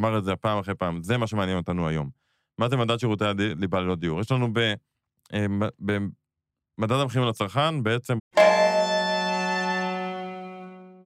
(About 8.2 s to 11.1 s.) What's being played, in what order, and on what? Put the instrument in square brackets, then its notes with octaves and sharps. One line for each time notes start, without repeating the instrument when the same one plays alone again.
[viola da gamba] F#3 [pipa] G#3 A#3 [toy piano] D#5 [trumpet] A5